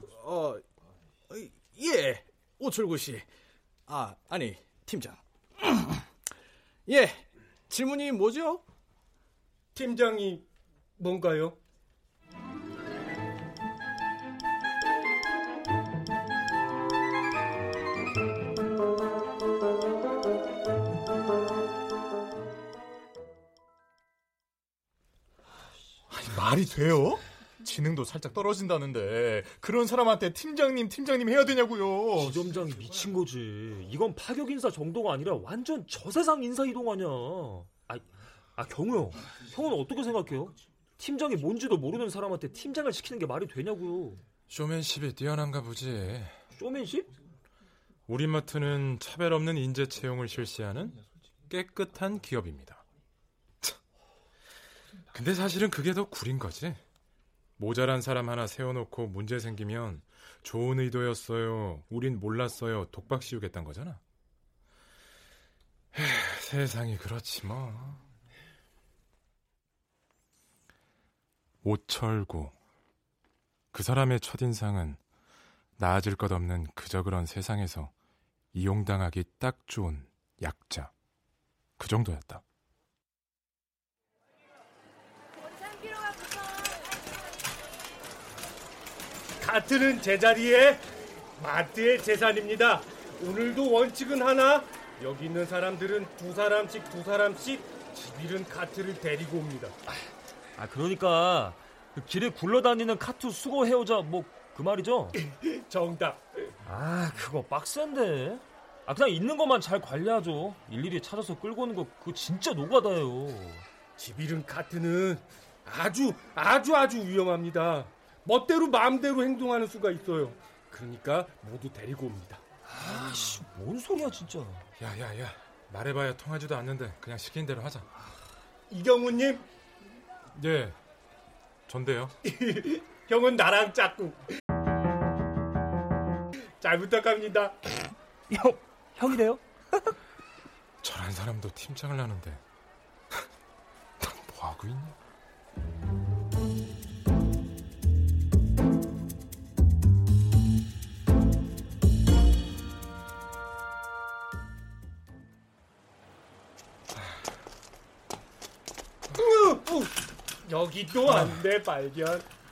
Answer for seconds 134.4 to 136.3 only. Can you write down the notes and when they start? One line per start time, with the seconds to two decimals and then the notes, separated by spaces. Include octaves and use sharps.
134.49 E2
134.67 E2
134.84 F3
135.01 E2
135.19 E2
135.37 E2
135.55 E2
135.73 F3
135.91 E2
136.07 F3